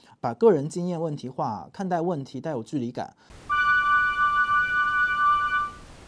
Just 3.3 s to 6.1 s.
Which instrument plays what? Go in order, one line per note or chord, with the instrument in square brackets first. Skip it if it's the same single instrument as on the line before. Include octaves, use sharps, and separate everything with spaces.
[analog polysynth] D6 F#6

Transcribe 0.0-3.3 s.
把个人经验问题化，看待问题带有距离感。